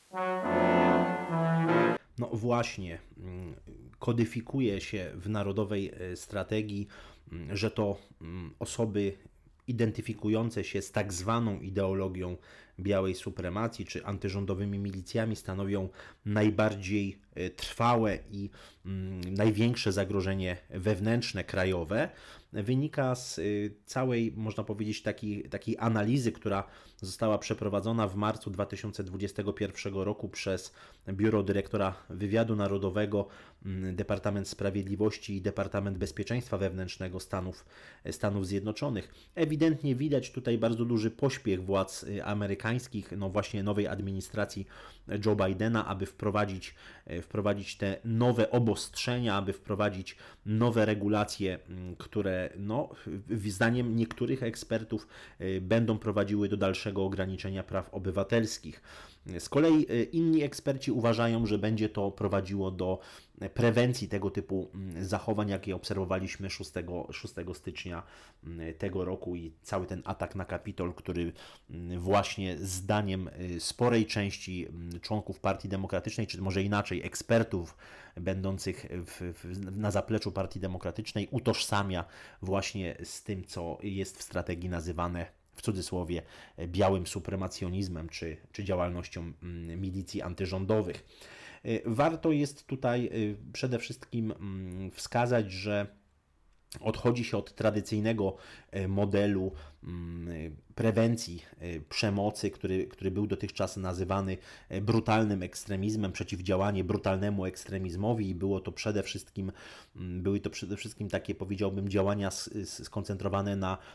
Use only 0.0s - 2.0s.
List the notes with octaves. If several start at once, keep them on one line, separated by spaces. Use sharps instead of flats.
F#3
F2 F#3 A3 B3 C4 D4
E3
A#1 G2 F3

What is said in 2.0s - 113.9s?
no właśnie mm, kodyfikuje się w narodowej y, strategii, mm, że to osoby identyfikujące się z tak zwaną ideologią białej supremacji czy antyrządowymi milicjami stanowią najbardziej e, trwałe i mm, największe zagrożenie wewnętrzne, krajowe, wynika z e, całej, można powiedzieć, takiej, takiej analizy, która została przeprowadzona w marcu 2021 roku przez Biuro Dyrektora Wywiadu Narodowego, mm, Departament Sprawiedliwości i Departament Bezpieczeństwa Wewnętrznego Stanów, Stanów Zjednoczonych. Ewidentnie widać tutaj bardzo duży pośpiech władz e, amerykańskich no właśnie nowej administracji Joe Bidena, aby wprowadzić, wprowadzić te nowe obostrzenia, aby wprowadzić nowe regulacje, które które no, zdaniem niektórych ekspertów będą prowadziły do dalszego ograniczenia praw obywatelskich. Z kolei inni eksperci uważają, że będzie to prowadziło do prewencji tego typu mm, zachowań, jakie obserwowaliśmy 6, 6 stycznia mm, tego roku i cały ten atak na Kapitol, który mm, właśnie zdaniem y, sporej części członków Partii Demokratycznej, czy może inaczej ekspertów będących w, w, na zapleczu Partii Demokratycznej, utożsamia właśnie z tym, co jest w strategii nazywane w cudzysłowie białym supremacjonizmem czy, czy działalnością milicji antyrządowych. Y, warto jest tutaj y, przede wszystkim mm, wskazać, że odchodzi się od tradycyjnego y, modelu mm, prewencji e, przemocy, który, który był dotychczas nazywany e, brutalnym ekstremizmem, przeciwdziałanie brutalnemu ekstremizmowi i było to przede wszystkim, mm, były to przede wszystkim takie, powiedziałbym, działania skoncentrowane na